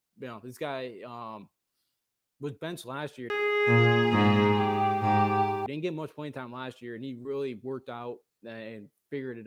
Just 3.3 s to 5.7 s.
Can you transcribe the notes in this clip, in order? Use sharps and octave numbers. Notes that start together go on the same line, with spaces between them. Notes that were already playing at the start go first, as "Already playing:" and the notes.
Already playing: G#4
A#2
G#2
G4
G#2 G4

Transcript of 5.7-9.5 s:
Didn't get much playing time last year, and he really worked out and figured it